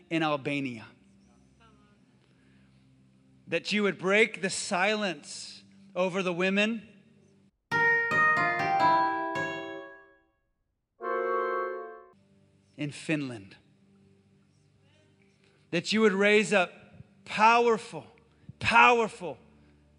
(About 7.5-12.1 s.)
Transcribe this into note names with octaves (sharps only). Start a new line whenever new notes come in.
A#4
D#5
F4
G4
E4
C#5
A#3 F4 F#4 A4 C5 C#5